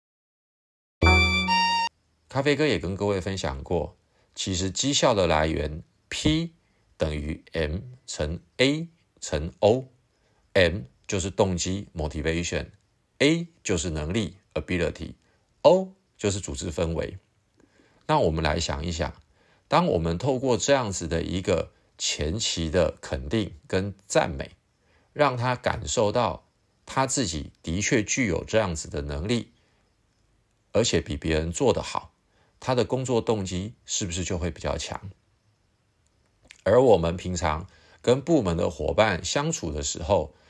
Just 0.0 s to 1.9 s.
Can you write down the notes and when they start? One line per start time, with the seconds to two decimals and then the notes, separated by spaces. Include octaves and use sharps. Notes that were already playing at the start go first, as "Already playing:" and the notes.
1.03 E2 F#3 D6
1.48 A#5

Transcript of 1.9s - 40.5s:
咖啡哥也跟各位分享过，其实绩效的来源 P 等于 M 乘 A 乘 O，M 就是动机 motivation，A 就是能力 ability，O 就是组织氛围。那我们来想一想，当我们透过这样子的一个前期的肯定跟赞美，让他感受到他自己的确具有这样子的能力，而且比别人做得好，他的工作动机是不是就会比较强？而我们平常跟部门的伙伴相处的时候，